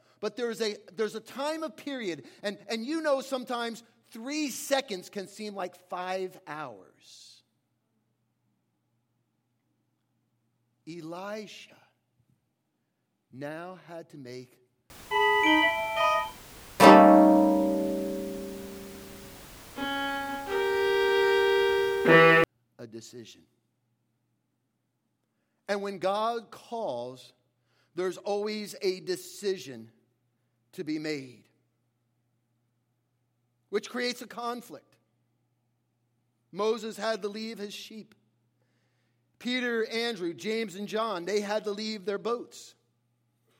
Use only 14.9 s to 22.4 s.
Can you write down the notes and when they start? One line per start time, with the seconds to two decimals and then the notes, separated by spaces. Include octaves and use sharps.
15.11 G#4 A5 B5
15.43 D#4 D7 G7
15.62 E5
15.97 D#5 B5 G7
16.80 G3 A3 A#3 C#4 D#4 A4
19.76 C#4
20.46 G4 A#4
22.06 E3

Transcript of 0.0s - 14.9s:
But there's a, there's a time of period, and, and you know sometimes three seconds can seem like five hours. Elijah now had to make